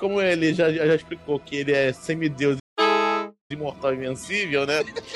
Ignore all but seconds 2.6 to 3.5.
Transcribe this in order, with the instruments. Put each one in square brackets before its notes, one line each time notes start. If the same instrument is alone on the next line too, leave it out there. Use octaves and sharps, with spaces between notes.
[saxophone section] G#3 E4 G#4 A4